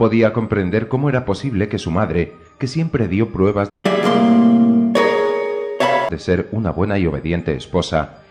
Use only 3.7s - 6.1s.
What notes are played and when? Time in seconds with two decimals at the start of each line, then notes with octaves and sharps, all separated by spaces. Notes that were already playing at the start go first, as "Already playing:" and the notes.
3.85 G3 G#4 D5 E5
4.03 C2 A2 A#3 C6
4.95 G#4 A#4 C#5
5.80 C#5 E5 F5 G5 B5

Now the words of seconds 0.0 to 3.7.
podía comprender cómo era posible que su madre, que siempre dio pruebas